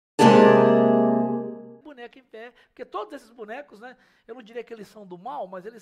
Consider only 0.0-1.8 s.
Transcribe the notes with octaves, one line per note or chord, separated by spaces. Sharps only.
C3 G#3 A#3 G4 G#4 A5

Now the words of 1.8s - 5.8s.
boneco em pé. Porque todos esses bonecos, né, eu não diria que eles são do mal, mas eles